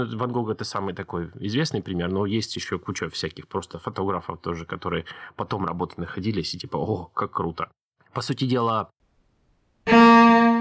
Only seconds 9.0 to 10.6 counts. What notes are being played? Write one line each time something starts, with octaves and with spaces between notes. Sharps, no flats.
A#3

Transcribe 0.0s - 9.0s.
Ну, Ван Гога это самый такой известный пример, но есть еще куча всяких просто фотографов тоже, которые потом работы находились, и типа, о, как круто. По сути дела,